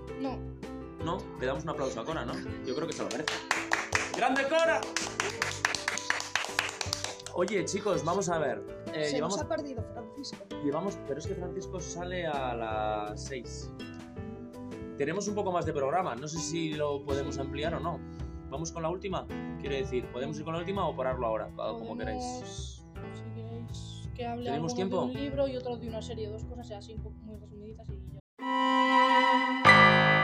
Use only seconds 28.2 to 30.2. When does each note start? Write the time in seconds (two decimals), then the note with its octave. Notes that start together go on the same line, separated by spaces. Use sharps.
28.44 C4 B5
29.65 G#1 D6 B6